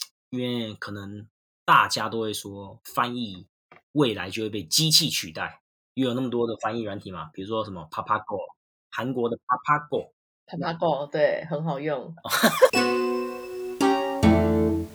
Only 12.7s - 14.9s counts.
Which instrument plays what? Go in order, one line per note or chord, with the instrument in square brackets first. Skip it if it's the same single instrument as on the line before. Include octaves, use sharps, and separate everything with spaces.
[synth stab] B3 F#4 E7 [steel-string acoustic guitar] B4 C5
[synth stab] C#4 G4 [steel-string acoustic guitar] A#5
[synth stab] F2 [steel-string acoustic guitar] D3 E3 A3